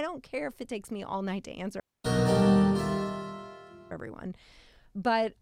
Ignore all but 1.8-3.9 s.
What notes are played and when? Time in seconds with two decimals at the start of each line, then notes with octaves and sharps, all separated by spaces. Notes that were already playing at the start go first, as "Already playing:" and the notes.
2.05 B2 D3 F#3 B3 D#4 A#4
2.25 D#2 G3 D#4 G4 A4 D5
2.75 F4 E5